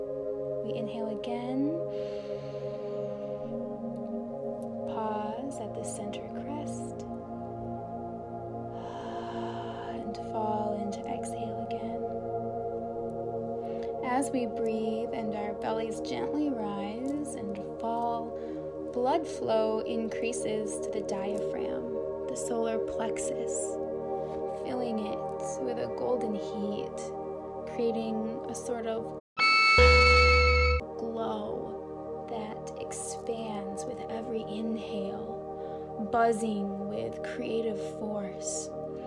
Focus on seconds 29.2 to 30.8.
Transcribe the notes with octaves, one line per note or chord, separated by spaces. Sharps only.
E6 C#7
D2 B4